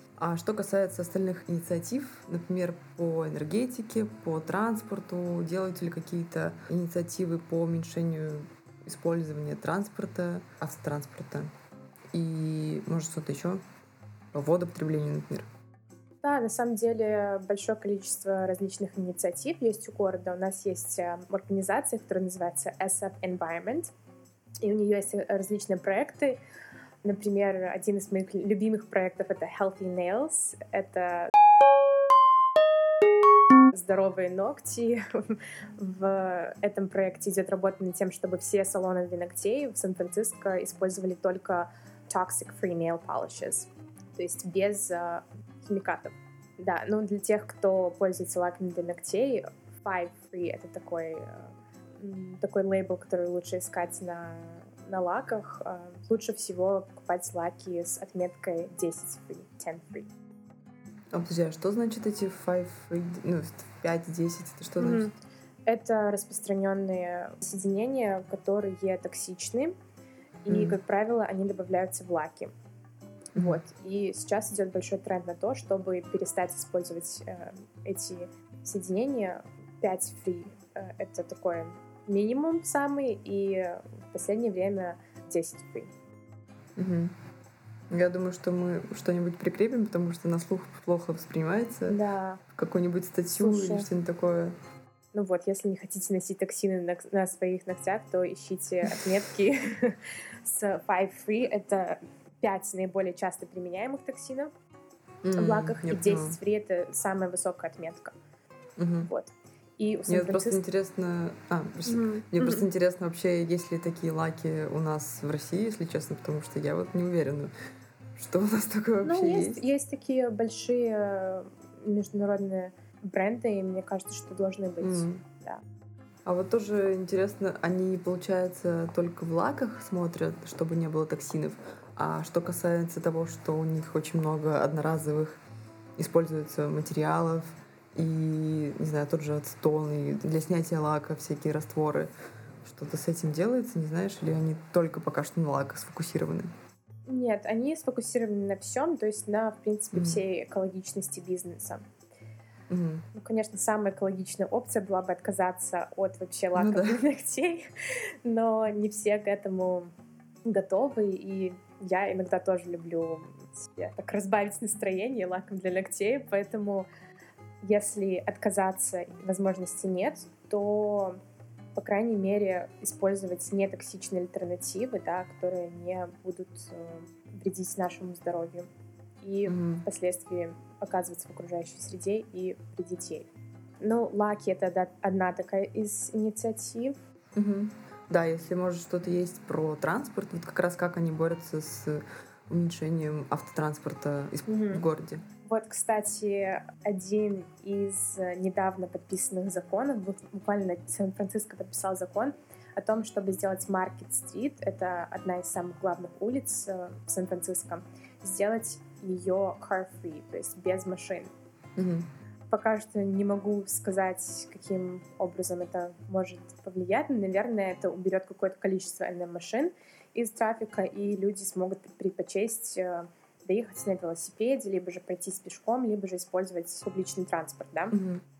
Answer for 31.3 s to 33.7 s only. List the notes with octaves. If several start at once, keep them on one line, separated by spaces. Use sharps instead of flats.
G#5
C#5
C6
D#5
G#4
C#6
C4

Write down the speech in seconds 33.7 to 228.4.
здоровые ногти. В этом проекте идет работа над тем, чтобы все салоны для ногтей в Сан-Франциско использовали только toxic-free nail polishes, то есть без uh, химикатов. Да, ну для тех, кто пользуется лаками для ногтей, Five Free— это такой, uh, такой лейбл, который лучше искать на на лаках э, лучше всего покупать лаки с отметкой 10 free, 10 free. А, подожди, а что значит эти 5 free, ну, 5-10, это что mm-hmm. значит? Это распространенные соединения, которые токсичны, и, mm-hmm. как правило, они добавляются в лаки. Вот. И сейчас идет большой тренд на то, чтобы перестать использовать э, эти соединения. 5 free э,— это такой минимум самый, и в последнее время 10 free. Угу. Я думаю, что мы что-нибудь прикрепим, потому что на слух плохо воспринимается. Да. Какую-нибудь статью Слушай. или что-нибудь такое. Ну вот, если не хотите носить токсины на, на своих ногтях, то ищите отметки с Five Free. Это 5 наиболее часто применяемых токсинов в лаках, и 10 Free— это самая высокая отметка. Вот. И у Мне просто интересно... А, mm-hmm. Мне mm-hmm. просто интересно вообще, есть ли такие лаки у нас в России, если честно, потому что я вот не уверена, что у нас такое ну, вообще ну, есть. Есть такие большие международные бренды, и мне кажется, что должны быть. Mm. Да. А вот тоже интересно, они, получается, только в лаках смотрят, чтобы не было токсинов. А что касается того, что у них очень много одноразовых используется материалов, и, не знаю, тот же ацетон, и для снятия лака всякие растворы, что-то с этим делается, не знаешь, или они только пока что на лаках сфокусированы? Нет, они сфокусированы на всем, то есть на, в принципе, mm-hmm. всей экологичности бизнеса. Mm-hmm. Ну, конечно, самая экологичная опция была бы отказаться от вообще лака ну, да. для ногтей, но не все к этому готовы, и я иногда тоже люблю себе так разбавить настроение лаком для ногтей, поэтому если отказаться возможности нет, то по крайней мере, использовать нетоксичные альтернативы, да, которые не будут э, вредить нашему здоровью и mm-hmm. впоследствии оказываться в окружающей среде и при детей. Ну, лаки— это одна такая из инициатив. Mm-hmm. Да, если, может, что-то есть про транспорт, вот как раз как они борются с уменьшением автотранспорта mm-hmm. в городе. Вот, кстати, один из недавно подписанных законов, буквально Сан-Франциско подписал закон о том, чтобы сделать Маркет-стрит, это одна из самых главных улиц э, в Сан-Франциско, сделать ее car-free, то есть без машин. Mm-hmm. Пока что не могу сказать, каким образом это может повлиять, но, наверное, это уберет какое-то количество машин из трафика, и люди смогут предпочесть э, доехать на велосипеде, либо же пройтись пешком, либо же использовать публичный транспорт, да. Mm-hmm.